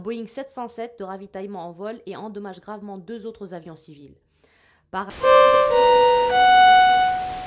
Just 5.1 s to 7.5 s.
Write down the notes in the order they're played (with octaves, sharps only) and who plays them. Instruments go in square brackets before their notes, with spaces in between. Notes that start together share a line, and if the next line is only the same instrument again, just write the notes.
[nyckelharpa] C5 D5
B4 A#5
F#5